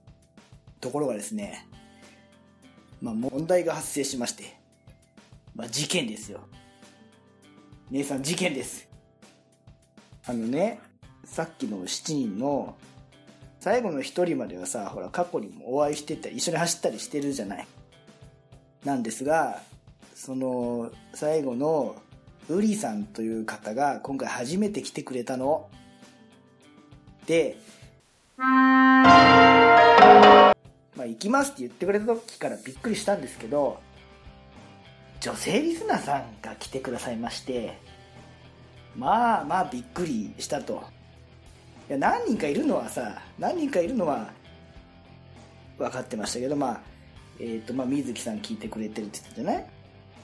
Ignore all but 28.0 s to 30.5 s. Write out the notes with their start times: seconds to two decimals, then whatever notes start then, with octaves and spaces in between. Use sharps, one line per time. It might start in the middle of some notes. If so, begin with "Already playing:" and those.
28.41 C4
29.04 B1 F2 A#4 F5 C6
29.77 A#4 D#5 A#5 G#6
29.98 G#3 C4 F#5
30.23 C4 G#4 D5 D#5 C#6